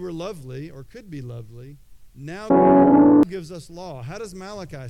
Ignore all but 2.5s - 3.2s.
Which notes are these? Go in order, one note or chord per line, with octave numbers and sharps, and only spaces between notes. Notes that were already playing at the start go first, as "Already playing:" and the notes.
Already playing: E2 C#3 F#3 C#4 E4
A2 E3 B3 D4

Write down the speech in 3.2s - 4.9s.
gives us law. How does Malachi